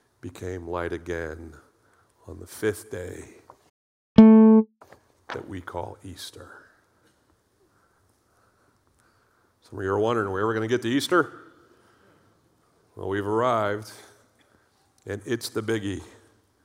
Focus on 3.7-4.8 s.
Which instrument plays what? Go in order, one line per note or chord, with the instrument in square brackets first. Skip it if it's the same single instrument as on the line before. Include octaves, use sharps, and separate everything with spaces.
[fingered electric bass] A3